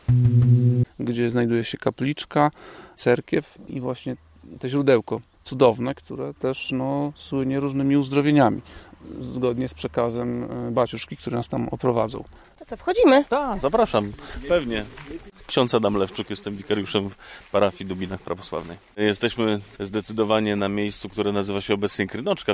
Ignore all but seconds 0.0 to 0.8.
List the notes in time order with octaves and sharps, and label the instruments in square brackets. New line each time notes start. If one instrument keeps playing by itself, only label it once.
[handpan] B2
A#2
B2